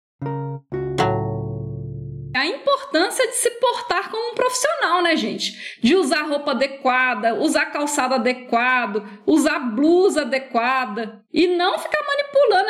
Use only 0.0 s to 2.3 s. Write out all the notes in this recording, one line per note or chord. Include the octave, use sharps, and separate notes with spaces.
C#3 A#4
C#2 F#4
A2 F#3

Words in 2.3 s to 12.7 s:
a importância de se portar como um profissional, né, gente? De usar roupa adequada, usar calçado adequado, usar blusa adequada e não ficar manipulando